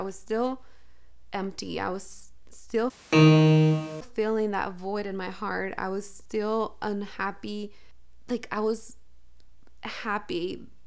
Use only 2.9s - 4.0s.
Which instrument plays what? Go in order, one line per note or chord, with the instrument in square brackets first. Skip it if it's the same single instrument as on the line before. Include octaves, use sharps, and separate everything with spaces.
[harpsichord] D#3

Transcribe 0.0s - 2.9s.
was still empty. I was still